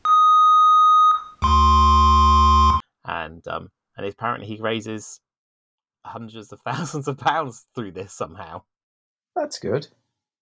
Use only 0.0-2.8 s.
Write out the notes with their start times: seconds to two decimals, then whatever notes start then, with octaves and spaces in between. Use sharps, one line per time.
0.05 D#6
1.42 D2 C6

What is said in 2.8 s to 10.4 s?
And um, and apparently he raises hundreds of thousands of pounds through this somehow. That's good.